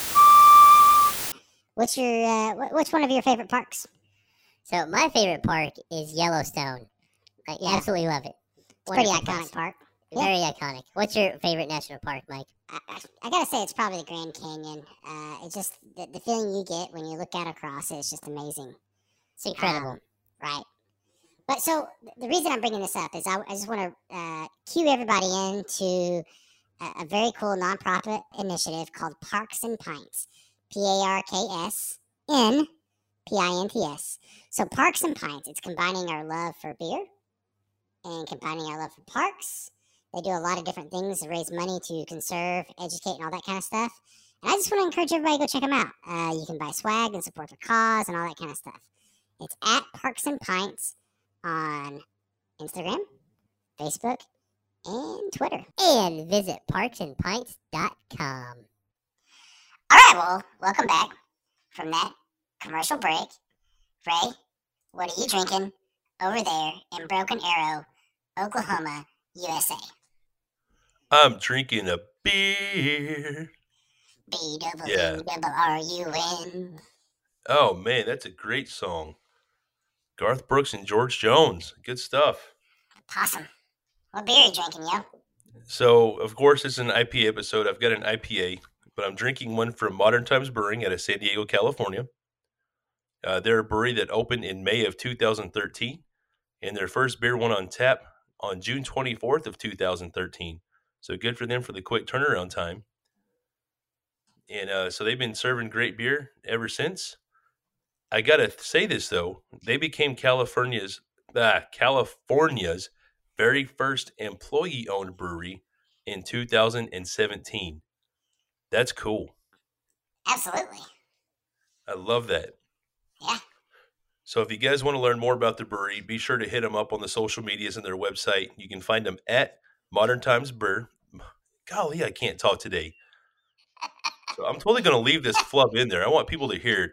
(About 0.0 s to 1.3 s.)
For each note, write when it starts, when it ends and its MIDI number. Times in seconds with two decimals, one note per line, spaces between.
0.15 1.06 86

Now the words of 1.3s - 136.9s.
What's your uh, what's one of your favorite parks? So my favorite park is Yellowstone. I Yeah. absolutely love it. It's pretty iconic park. Very iconic. What's your favorite national park, Mike? I, I, I gotta say, it's probably the Grand Canyon. Uh, it's just the, the feeling you get when you look out across it is just amazing. It's incredible. Um, right. But so the reason I'm bringing this up is I, I just want to uh, cue everybody into a, a very cool nonprofit initiative called Parks and Pints. P A R K S N P I N T S. So Parks and Pints, it's combining our love for beer and combining our love for parks. They do a lot of different things to raise money to conserve, educate, and all that kind of stuff. And I just want to encourage everybody to go check them out. Uh, you can buy swag and support their cause and all that kind of stuff. It's at Parks and Pints on Instagram, Facebook, and Twitter. And visit parksandpints.com. All right, well, welcome back from that commercial break. Ray, what are you drinking over there in Broken Arrow, Oklahoma, USA? I'm drinking a beer. B double Yeah. Double R U N. Oh man, that's a great song. Garth Brooks and George Jones. Good stuff. Possum. What beer are you drinking, yo? So, of course, it's an IPA episode. I've got an IPA, but I'm drinking one from Modern Times Brewing out of San Diego, California. Uh, they're a brewery that opened in May of 2013, and their first beer went on tap on June 24th of 2013. So good for them for the quick turnaround time. And uh, so they've been serving great beer ever since. I gotta say this though, they became California's ah, California's very first employee owned brewery in 2017. That's cool. Absolutely. I love that. Yeah. So if you guys want to learn more about the brewery, be sure to hit them up on the social medias and their website. You can find them at Modern Times Brew. Golly, I can't talk today. So I'm totally going to leave this flub in there. I want people to hear it.